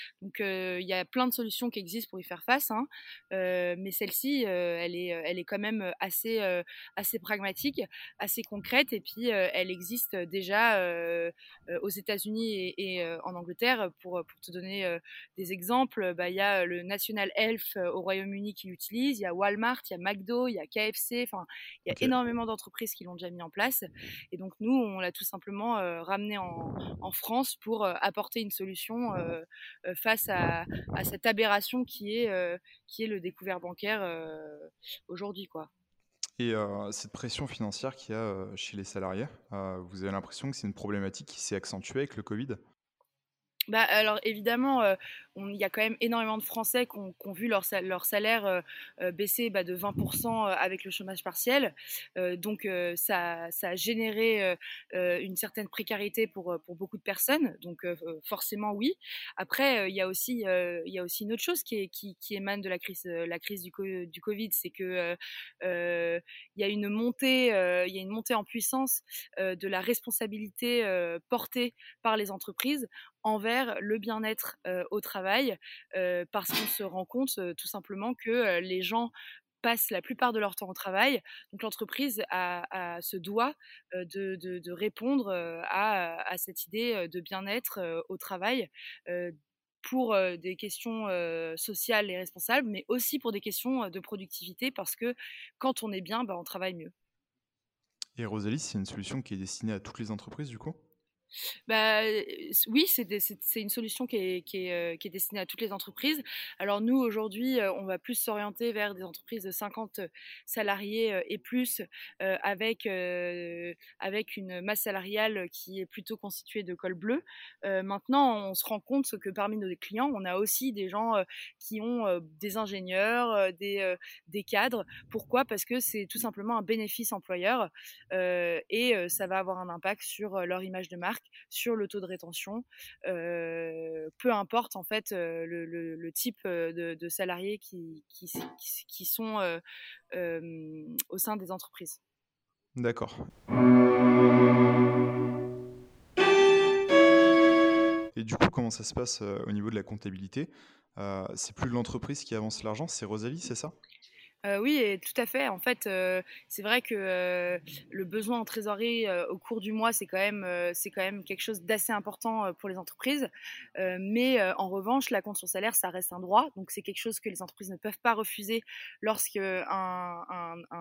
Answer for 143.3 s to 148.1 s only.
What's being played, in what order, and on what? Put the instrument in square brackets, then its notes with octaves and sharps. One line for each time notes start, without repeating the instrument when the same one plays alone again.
[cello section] B2 D4
[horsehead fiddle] G4 A5
E4 C#5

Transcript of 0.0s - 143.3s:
Donc il y a plein de solutions qui existent pour y faire face, hein, mais celle-ci, elle est, elle est quand même assez, assez pragmatique, assez concrète, et puis elle existe déjà aux États-Unis et, et en Angleterre. Pour, pour te donner des exemples, bah, il y a le National Health au Royaume-Uni qui l'utilise, il y a Walmart, il y a McDo, il y a KFC, enfin il y a okay. énormément d'entreprises qui l'ont déjà mis en place. Et donc nous, on l'a tout simplement ramené en, en France pour apporter une solution face à, à, cette aberration qui est, qui est le découvert bancaire aujourd'hui. quoi. Et euh, cette pression financière qu'il y a chez les salariés, euh, vous avez l'impression que c'est une problématique qui s'est accentuée avec le Covid? Bah, alors évidemment, euh, il y a quand même énormément de Français qui ont, vu leur, salaire euh, euh, baisser bah, de 20% avec le chômage partiel. Euh, donc ça, a généré une certaine précarité pour, beaucoup de personnes. Donc forcément oui. Après, il y a aussi une autre chose qui, émane de la crise du, Covid, c'est que il y a une montée en puissance de la responsabilité portée par les entreprises envers le bien-être euh, au travail, parce qu'on se rend compte tout simplement que les gens passent la plupart de leur temps au travail. Donc l'entreprise se doit de, répondre à, à, cette idée de bien-être au travail pour des questions sociales et responsables, mais aussi pour des questions de productivité, parce que quand on est bien, bah, on travaille mieux. Et Rosalie, c'est une solution qui est destinée à toutes les entreprises du coup? Bah, oui, c'est une solution qui est, euh, destinée à toutes les entreprises. Alors nous, aujourd'hui, euh, on va plus s'orienter vers des entreprises de 50 salariés euh, et plus, avec, une masse salariale qui est plutôt constituée de col bleu. maintenant, on se rend compte que parmi nos clients, on a aussi des gens qui ont des ingénieurs, des cadres. Pourquoi? Parce que c'est tout simplement un bénéfice employeur et ça va avoir un impact sur leur image de marque sur le taux de rétention, peu importe en fait le, type de, salariés qui, sont au sein des entreprises. D'accord.